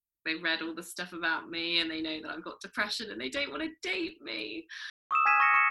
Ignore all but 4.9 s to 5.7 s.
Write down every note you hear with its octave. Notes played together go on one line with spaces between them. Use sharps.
C#6 D#6 E6 E7
G#5 F6 G#6 B6 D#7 E7
G#5 C#6 A#6 C#7
C#6 C#7 E7